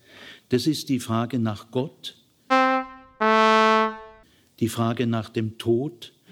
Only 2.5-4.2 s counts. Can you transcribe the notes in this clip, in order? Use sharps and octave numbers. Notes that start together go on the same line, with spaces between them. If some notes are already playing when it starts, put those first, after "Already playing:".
Already playing: C4
A3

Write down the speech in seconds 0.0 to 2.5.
Das ist die Frage nach Gott,